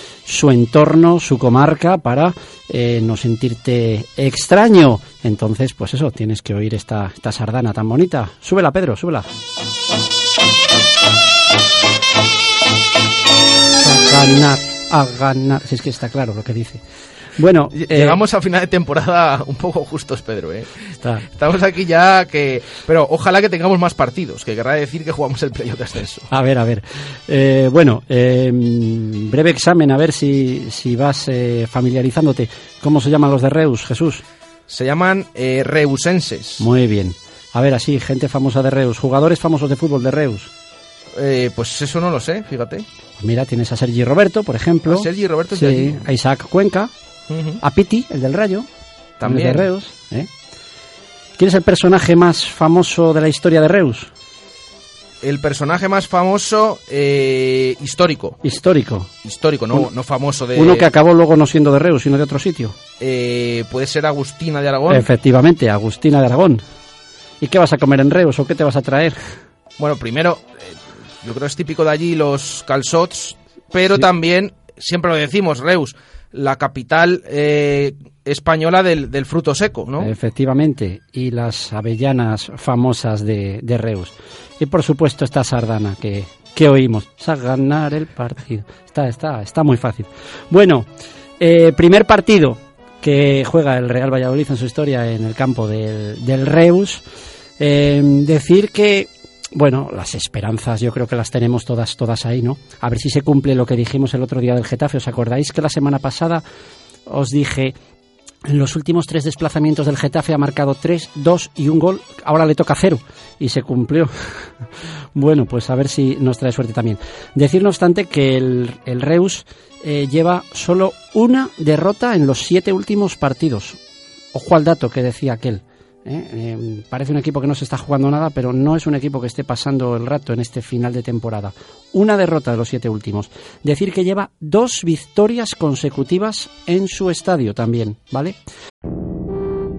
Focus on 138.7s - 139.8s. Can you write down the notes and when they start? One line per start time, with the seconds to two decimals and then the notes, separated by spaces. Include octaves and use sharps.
138.84 D#1 B1 E2
139.28 G4